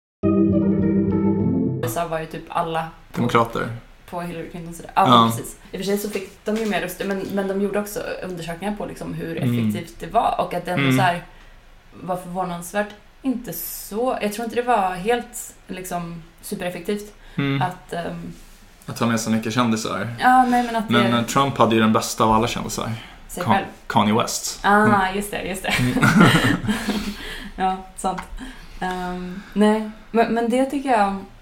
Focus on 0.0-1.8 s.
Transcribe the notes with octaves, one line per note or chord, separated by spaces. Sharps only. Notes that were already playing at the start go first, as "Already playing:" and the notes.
G2 E3 G3 D#5
G2 E3 G3 D5
A#4
A4
G2 E3 G3 A#4
G2 E3 G3 A4
C3 F3 A3